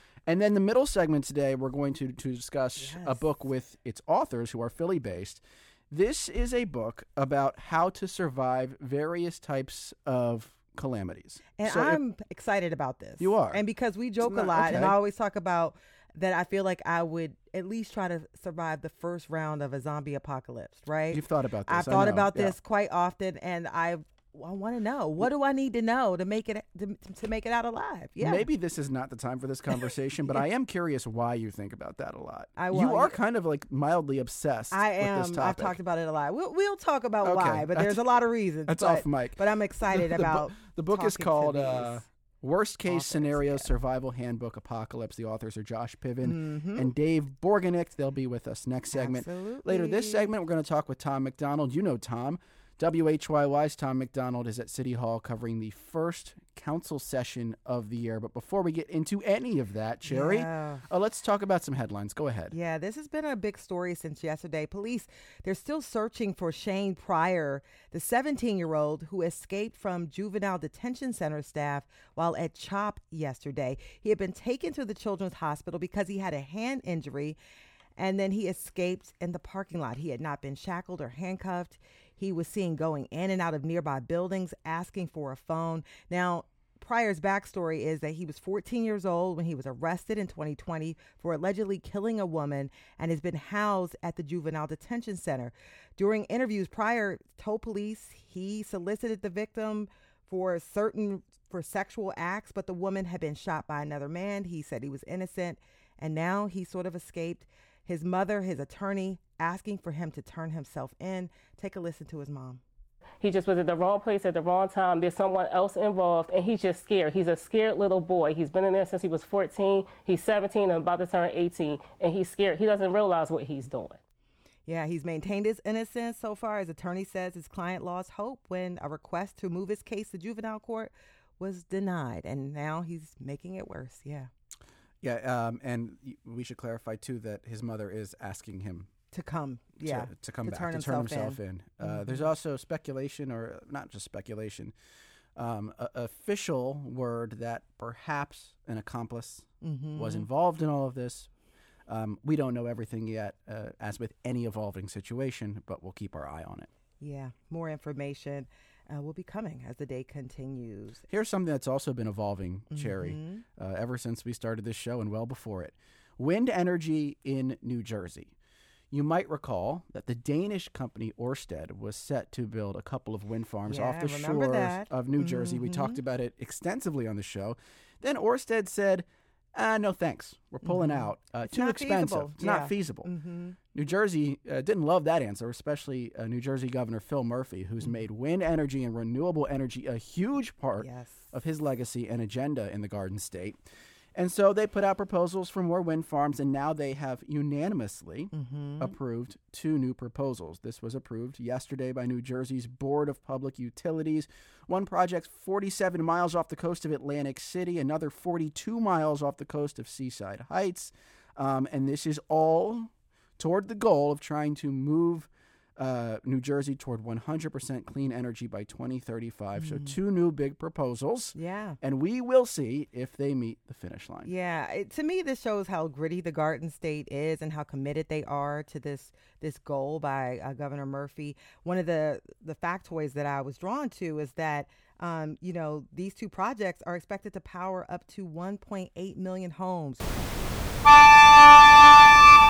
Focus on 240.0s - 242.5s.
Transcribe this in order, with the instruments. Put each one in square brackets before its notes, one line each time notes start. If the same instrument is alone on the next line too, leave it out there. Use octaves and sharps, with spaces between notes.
[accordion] A5 D6